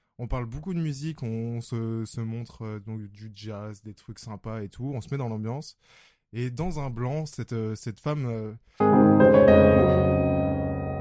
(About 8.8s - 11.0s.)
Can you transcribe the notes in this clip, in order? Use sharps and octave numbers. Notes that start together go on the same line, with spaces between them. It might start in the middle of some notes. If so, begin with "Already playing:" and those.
Already playing: G#2 D#3 G#3 C4 G#4
G#2 D#3 G#3 C4
F1 F2 C#3 G#3 C5
C#5
F1 F2 C#3 G#3 D#5
C#2 C#3 F#3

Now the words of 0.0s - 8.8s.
on parle beaucoup de musique, on se, se montre donc du jazz, des trucs sympas et tout. On se met dans l'ambiance. Et dans un blanc, cette cette femme